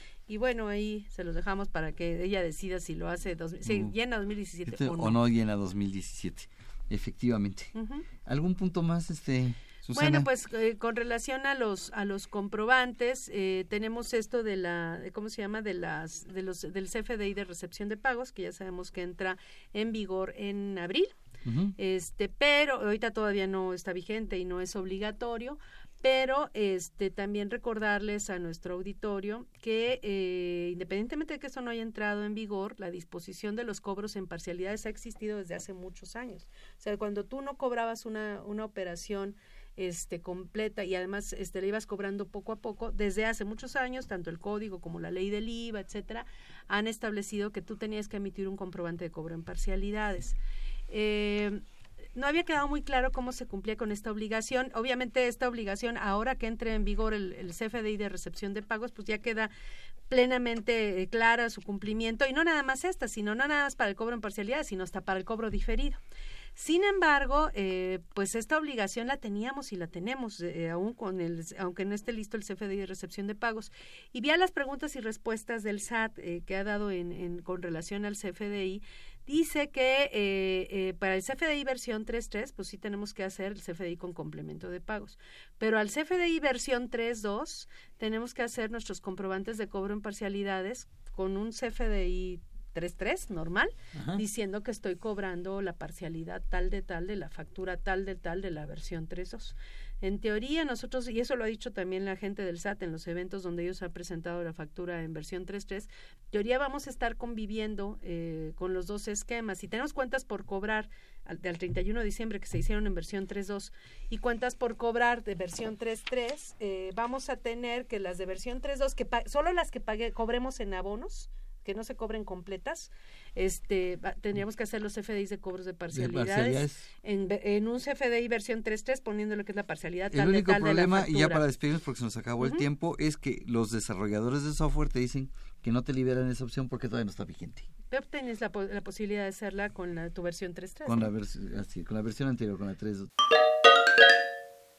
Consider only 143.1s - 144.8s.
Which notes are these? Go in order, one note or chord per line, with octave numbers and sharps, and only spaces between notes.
D6
A#4 D#5 F#5
A#4 C#5 F5 D#6
F6
G6
A#4 C#5 F5 G#6
A6